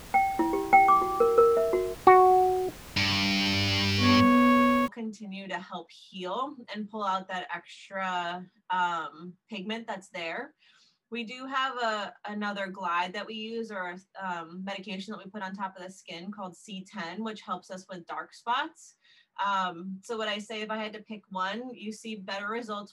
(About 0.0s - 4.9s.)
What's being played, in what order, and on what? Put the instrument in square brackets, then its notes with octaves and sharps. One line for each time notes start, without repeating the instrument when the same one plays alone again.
[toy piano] G5
E4
G4
G5
D6
F#4
A#4
A#4
E5
F#4
[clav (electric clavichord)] F#4
[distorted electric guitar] G2
[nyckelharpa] B3 C#5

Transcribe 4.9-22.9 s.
continue to help heal and pull out that extra um, pigment that's there. We do have a, another glide that we use or a um, medication that we put on top of the skin called C10, which helps us with dark spots. Um, so what I say, if I had to pick one, you see better results